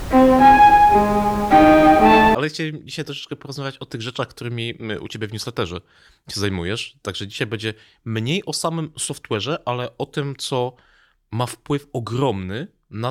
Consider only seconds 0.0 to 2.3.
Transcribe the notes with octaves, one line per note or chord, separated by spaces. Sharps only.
C4
G#5
G#3
D#4 G5
A3 A5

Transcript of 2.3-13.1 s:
ale chciałem dzisiaj troszeczkę porozmawiać o tych rzeczach, którymi u ciebie w newsletterze się zajmujesz. Także dzisiaj będzie mniej o samym software'ze, ale o tym, co ma wpływ ogromny na